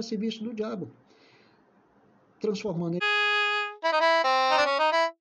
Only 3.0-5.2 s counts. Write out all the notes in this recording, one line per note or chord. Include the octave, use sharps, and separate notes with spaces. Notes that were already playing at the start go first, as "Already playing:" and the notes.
Already playing: G#4
E4
D#4
E4
C4
D#4
D4
C#4
D#4
E4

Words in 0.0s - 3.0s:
a serviço do diabo, transformando em